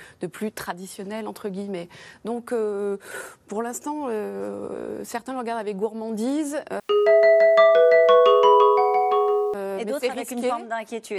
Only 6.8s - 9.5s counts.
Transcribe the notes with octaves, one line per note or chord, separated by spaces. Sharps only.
G#4
E5
E5
E5
E5 D6
B4
E5
B4 C#6
G#4 C#6
G#4 B5
G#4 C#6
F#5
F#5
G#4 C#6
G#4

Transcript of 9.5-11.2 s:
et d'autres avec une forme d'inquiétude.